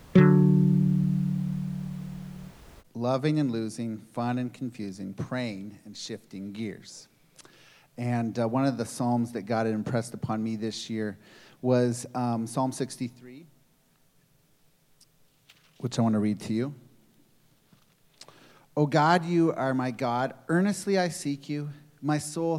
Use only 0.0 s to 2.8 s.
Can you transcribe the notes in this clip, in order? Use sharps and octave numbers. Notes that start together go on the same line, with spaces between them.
D3 F#3